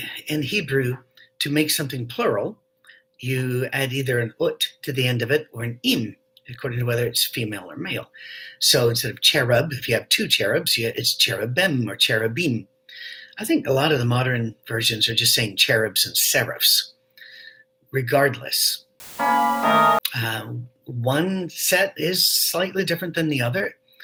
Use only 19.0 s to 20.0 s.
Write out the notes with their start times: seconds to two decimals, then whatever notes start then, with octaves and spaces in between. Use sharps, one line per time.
19.19 A#3 C#4 B5
19.63 D#3 A3 C#4 A#4 D#6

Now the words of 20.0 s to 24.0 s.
uh, one set is slightly different than the other,